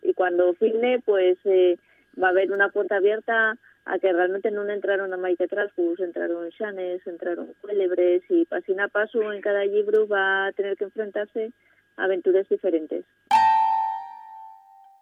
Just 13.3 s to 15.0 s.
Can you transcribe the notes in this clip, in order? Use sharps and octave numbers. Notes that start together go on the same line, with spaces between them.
G5 A5 A#5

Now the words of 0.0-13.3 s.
Y cuando filme, pues eh, va a haber una puerta abierta a que realmente no entraron a Maite Trasgus, entraron xanes, entraron cuélebres y pasina a paso en cada libro va a tener que enfrentarse a aventuras diferentes.